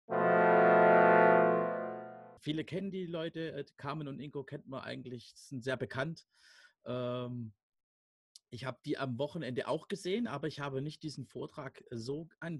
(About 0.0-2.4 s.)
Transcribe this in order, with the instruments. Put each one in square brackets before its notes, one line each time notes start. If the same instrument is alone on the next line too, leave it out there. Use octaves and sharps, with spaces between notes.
[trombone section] B2 F3 A3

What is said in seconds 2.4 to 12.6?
Viele kennen die Leute, äh, Carmen und Ingo kennt man eigentlich, sind sehr bekannt. Ähm, ich habe die am Wochenende auch gesehen, aber ich habe nicht diesen Vortrag so an